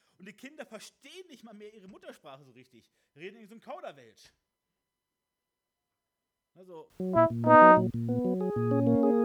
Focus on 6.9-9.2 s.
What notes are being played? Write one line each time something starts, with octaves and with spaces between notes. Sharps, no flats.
F#3
A#2 E4
A#2
B3 D#4
F#3
A#2
A#2
B3
F#3
G#4
A#2
C#4
A#3
G#4